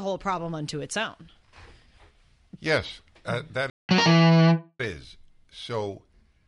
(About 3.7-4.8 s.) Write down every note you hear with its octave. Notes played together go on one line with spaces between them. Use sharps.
F#3
A#4
E3